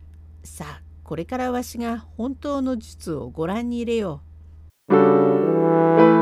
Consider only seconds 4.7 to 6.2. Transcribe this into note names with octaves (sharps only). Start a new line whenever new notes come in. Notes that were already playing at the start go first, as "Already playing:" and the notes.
C#3 G3 D4 F#4 A4
E3
A3 E4 B4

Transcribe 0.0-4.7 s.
さあこれからわしが本当の術をご覧に入れよ